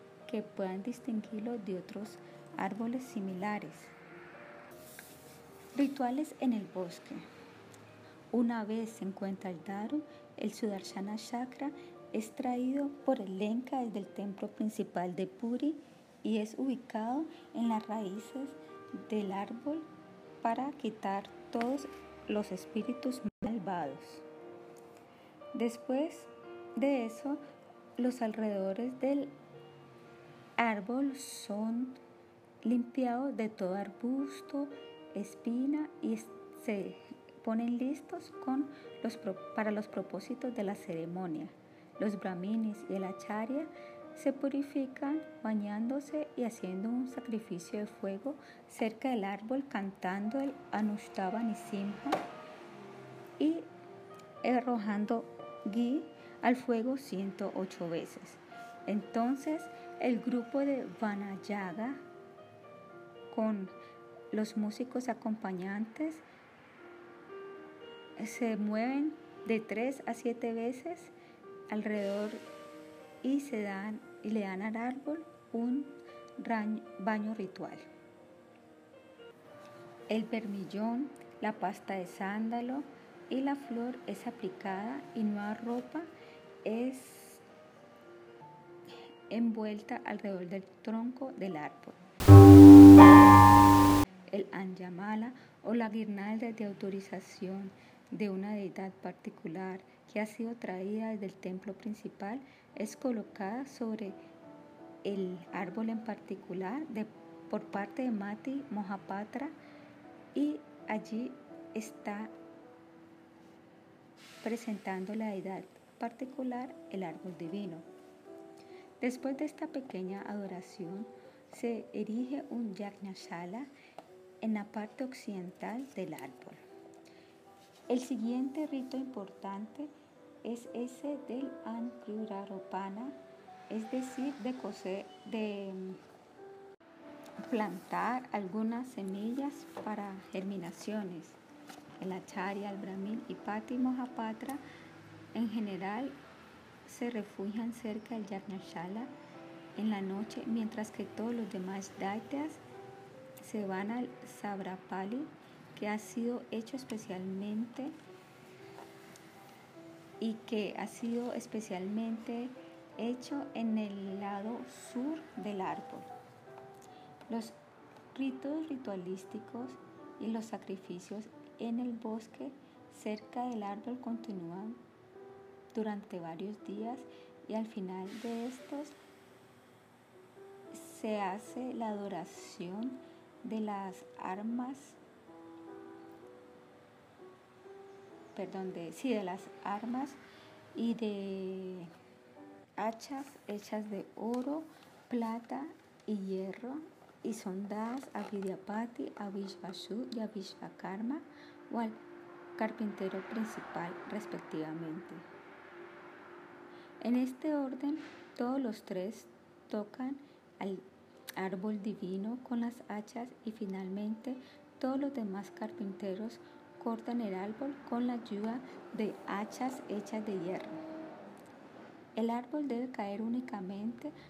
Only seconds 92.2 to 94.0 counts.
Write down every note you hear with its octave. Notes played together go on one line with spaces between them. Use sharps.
G2
D5 G#5 A#5 C6